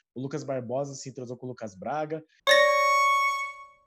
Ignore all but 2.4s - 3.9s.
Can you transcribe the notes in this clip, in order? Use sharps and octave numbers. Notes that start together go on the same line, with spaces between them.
C#5 D5 C#6 A#6